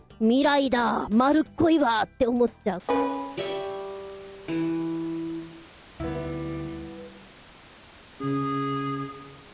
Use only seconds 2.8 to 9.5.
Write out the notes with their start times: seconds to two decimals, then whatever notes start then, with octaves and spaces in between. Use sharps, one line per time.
2.89 C#4 B4
3.37 G3 E5 C#6
4.48 E3
6.00 D2 G3 B3 E4
8.20 C#3 C#4 G#4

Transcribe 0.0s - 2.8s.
未来だ丸っこいわって思っちゃう。